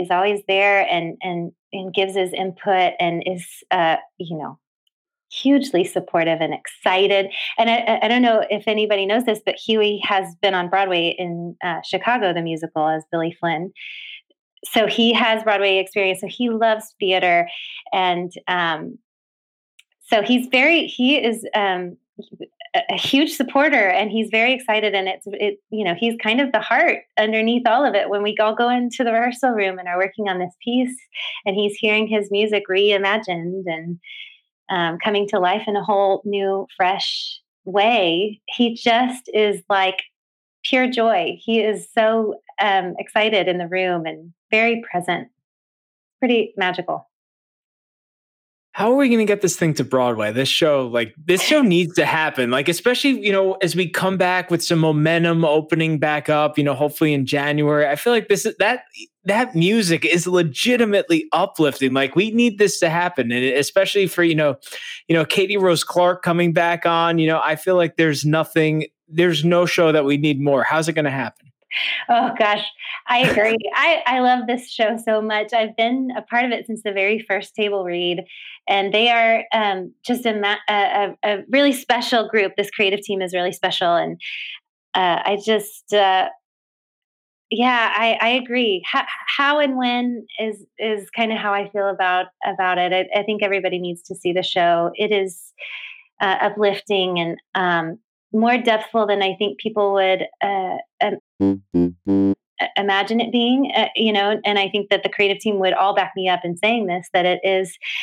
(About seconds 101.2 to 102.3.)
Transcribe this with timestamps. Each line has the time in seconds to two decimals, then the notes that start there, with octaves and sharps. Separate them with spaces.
101.40 G2
101.74 F2
102.07 G2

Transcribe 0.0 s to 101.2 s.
He's always there and and and gives his input and is uh, you know hugely supportive and excited. And I, I, don't know if anybody knows this, but Huey has been on Broadway in uh, Chicago, the musical, as Billy Flynn. So he has Broadway experience. So he loves theater, and um, so he's very he is um, a huge supporter and he's very excited and it's it you know he's kind of the heart underneath all of it. When we all go into the rehearsal room and are working on this piece and he's hearing his music reimagined and um, coming to life in a whole new fresh way he just is like pure joy. He is so um, excited in the room and very present. Pretty magical how are we going to get this thing to Broadway? This show, like this show needs to happen. Like, especially, you know, as we come back with some momentum opening back up, you know, hopefully in January. I feel like this is that that music is legitimately uplifting. Like we need this to happen. And especially for, you know, you know, Katie Rose Clarke coming back on, you know, I feel like there's nothing, there's no show that we need more. How's it going to happen? Oh gosh, I agree. I, I love this show so much. I've been a part of it since the very first table read, and they are um, just a, a, a, really special group. This creative team is really special, and uh, I just, uh, yeah, I, I agree. How, how, and when is is kind of how I feel about about it. I, I, think everybody needs to see the show. It is uh, uplifting and um, more depthful than I think people would uh,